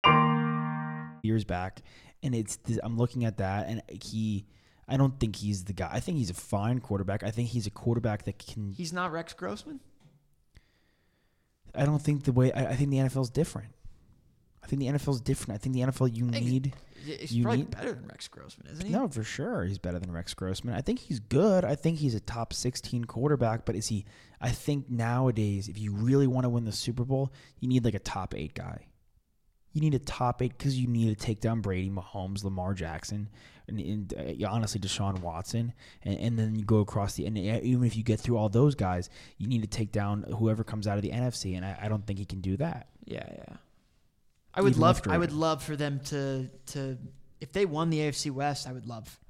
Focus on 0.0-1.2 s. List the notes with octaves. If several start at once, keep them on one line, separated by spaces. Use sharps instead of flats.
D#3 A#3 C6 D6 D7 F7